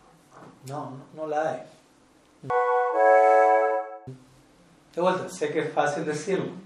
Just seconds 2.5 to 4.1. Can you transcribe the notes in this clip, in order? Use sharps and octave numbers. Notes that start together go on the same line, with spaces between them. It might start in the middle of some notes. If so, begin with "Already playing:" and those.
Already playing: B4 F#5 A5 C#6
E4 A4 C#5 F#5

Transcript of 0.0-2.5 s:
no, no la hay.